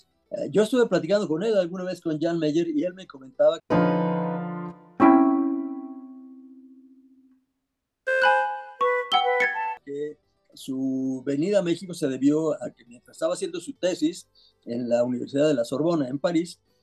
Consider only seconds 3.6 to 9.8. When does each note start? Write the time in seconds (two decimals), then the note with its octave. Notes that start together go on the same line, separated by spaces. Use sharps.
3.70 D3 F3 C#4 D#4 F4 B4
5.00 C4 C#4 E4 G5
8.07 C5
8.22 G#5 B5 F#6
8.81 B4 C#6
9.12 F#5 G5 E6 G7
9.24 B4
9.40 G#6 A6 C#7
9.54 A5